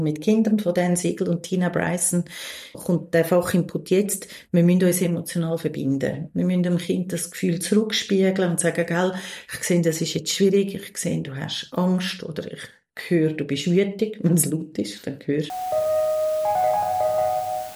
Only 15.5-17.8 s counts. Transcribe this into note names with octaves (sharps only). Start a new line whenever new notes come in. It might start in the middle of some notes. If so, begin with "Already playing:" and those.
Already playing: F#5
D#5
G#5
F#5
D#5
G#5
F#5
D#5
F#5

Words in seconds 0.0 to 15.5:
mit Kindern von Dan Siegel und Tina Bryson kommt der Fachinput jetzt, wir müssen uns emotional verbinden. Wir müssen dem Kind das Gefühl zurückspiegeln und sagen, gell, ich sehe, das ist jetzt schwierig, ich sehe, du hast Angst oder ich höre, du bist wütig, wenn es laut ist, dann hörst